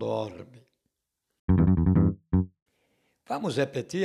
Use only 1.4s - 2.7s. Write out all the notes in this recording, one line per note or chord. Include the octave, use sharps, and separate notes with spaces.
F#2
E2 G2
F#2
E2
F#2
E2 G2
F#2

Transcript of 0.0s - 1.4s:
dorme.